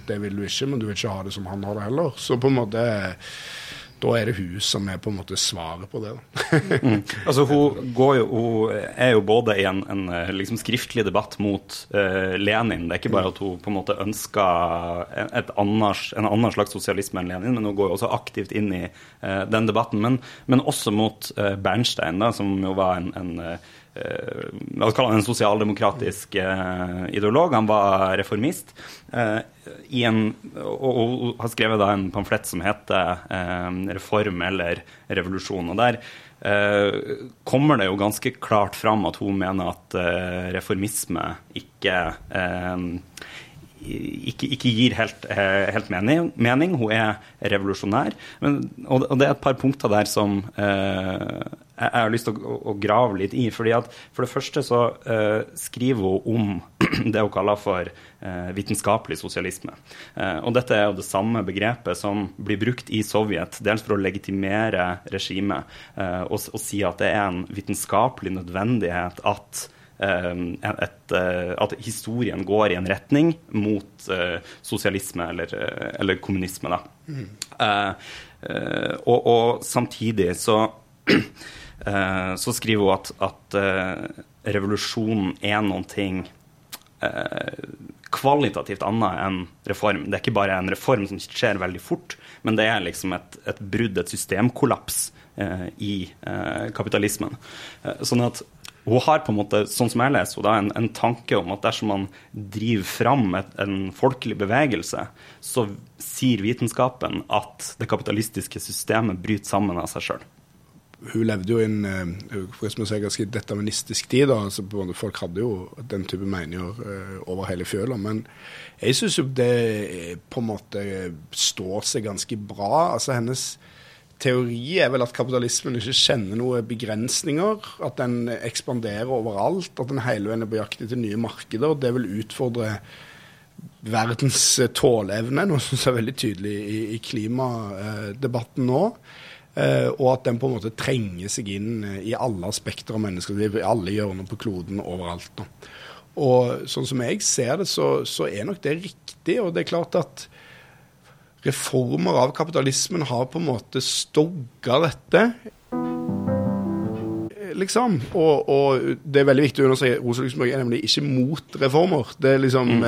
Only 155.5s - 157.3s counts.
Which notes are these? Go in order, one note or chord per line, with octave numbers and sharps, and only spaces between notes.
E3 B3
E3
G2
G2 C4
G2
E3
A2
E3